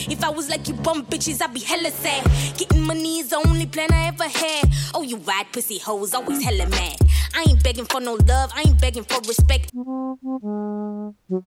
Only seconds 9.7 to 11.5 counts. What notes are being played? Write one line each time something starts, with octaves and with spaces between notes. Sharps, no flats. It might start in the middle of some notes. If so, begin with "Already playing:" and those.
B3
C4
C4
G#3
F#3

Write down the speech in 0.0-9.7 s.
If I was like you bum bitches, I'd be hella sad. Getting money is the only plan I ever had. Oh, you ride pussy hoes, always hella mad. I ain't begging for no love, I ain't begging for respect.